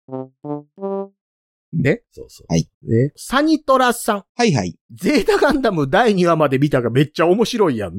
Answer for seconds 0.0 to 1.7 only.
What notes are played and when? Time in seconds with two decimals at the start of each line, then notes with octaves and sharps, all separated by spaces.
0.09 C3
0.44 D3
0.80 G3